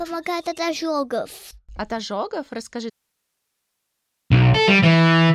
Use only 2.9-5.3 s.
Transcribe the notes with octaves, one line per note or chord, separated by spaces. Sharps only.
B1
A4
G3
E3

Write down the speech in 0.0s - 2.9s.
помогает от ожогов. От ожогов? Расскажи,